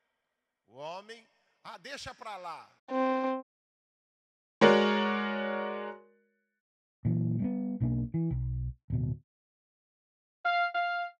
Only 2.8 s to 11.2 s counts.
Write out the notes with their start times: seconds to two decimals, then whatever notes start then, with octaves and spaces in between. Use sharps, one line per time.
2.91 C4
4.61 G#3 F#4 A#4 C#5 D5
7.05 A#2 E3 F#3
7.40 G3 A#3 B3
7.80 B1 B2 A#3 D4
8.14 E3
8.31 B1
8.90 D1 B2
10.45 F5
10.75 F5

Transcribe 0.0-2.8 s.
O homem, ah, deixa para lá.